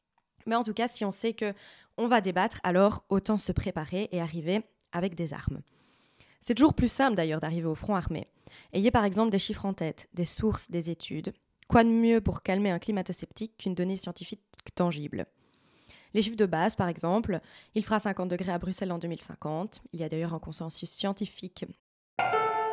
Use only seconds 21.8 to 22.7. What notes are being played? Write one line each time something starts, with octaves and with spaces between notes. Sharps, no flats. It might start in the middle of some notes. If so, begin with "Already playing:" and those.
F5
A4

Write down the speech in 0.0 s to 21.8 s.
Mais en tout cas, si on sait que on va débattre, alors autant se préparer et arriver avec des armes. C'est toujours plus simple d'ailleurs d'arriver au front armé. Ayez par exemple des chiffres en tête, des sources, des études. Quoi de mieux pour calmer un climato-sceptique qu'une donnée scientifique tangible? Les chiffres de base, par exemple, il fera 50 degrés à Bruxelles en 2050. Il y a d'ailleurs un consensus scientifique